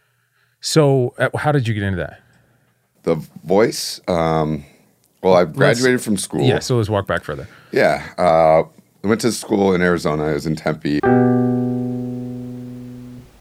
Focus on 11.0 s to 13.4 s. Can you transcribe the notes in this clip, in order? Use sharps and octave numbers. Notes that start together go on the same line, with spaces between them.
B2 G4